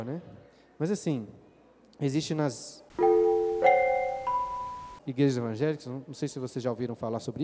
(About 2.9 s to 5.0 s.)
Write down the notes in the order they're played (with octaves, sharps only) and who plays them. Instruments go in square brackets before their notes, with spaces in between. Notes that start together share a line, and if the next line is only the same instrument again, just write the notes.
[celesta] F4 A4 G5
C5 C#5 F#5 G5 C7
B5